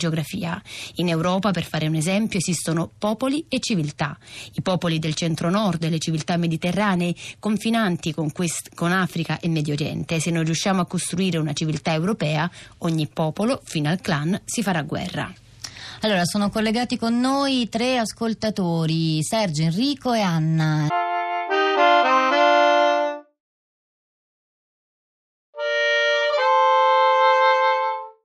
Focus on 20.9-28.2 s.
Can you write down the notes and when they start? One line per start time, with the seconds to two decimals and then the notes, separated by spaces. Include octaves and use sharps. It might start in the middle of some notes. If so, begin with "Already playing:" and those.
Already playing: F4 A4
21.50 D#4 G4
21.76 D4 F4
22.04 C4 D#4
22.31 D4 F4
25.56 A#4 D5
26.32 D5
26.38 A4 C5